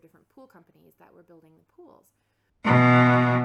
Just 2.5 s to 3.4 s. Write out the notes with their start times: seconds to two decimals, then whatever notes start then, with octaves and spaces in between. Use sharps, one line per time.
2.65 B2 E3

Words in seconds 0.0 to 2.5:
different pool companies that were building the pools.